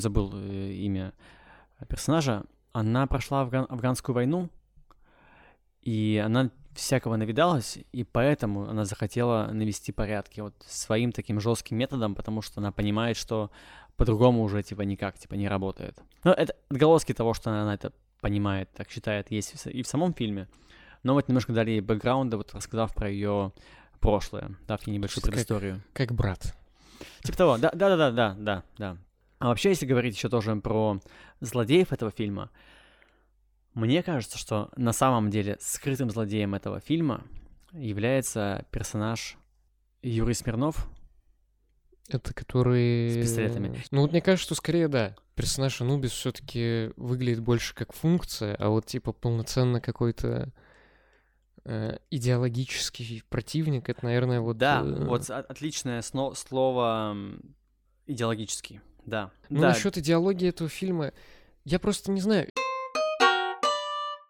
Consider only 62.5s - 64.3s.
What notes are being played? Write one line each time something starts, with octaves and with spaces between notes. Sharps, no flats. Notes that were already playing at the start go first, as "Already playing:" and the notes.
C5
D#5
F#4 A#4 G5 C#6
D5 B5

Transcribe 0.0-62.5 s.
забыл э, имя персонажа, она прошла афган- афганскую войну, и она всякого навидалась, и поэтому она захотела навести порядки вот своим таким жестким методом, потому что она понимает, что по-другому уже типа никак типа не работает. Но это отголоски того, что она это понимает, так считает, есть и в самом фильме. Но вот немножко дали ей бэкграунда, вот рассказав про ее прошлое, дав ей небольшую Как- предысторию. Как брат. Типа того, да, да, да, да, да, да. А вообще, если говорить еще тоже про злодеев этого фильма, мне кажется, что на самом деле скрытым злодеем этого фильма является персонаж Юрий Смирнов. Это который... С пистолетами. Ну вот мне кажется, что скорее да. Персонаж Анубис все-таки выглядит больше как функция, а вот типа полноценно какой-то э, идеологический противник, это, наверное, вот... Да, э, вот о- отличное сно- слово идеологический. Да. Ну, да. насчет идеологии этого фильма, я просто не знаю.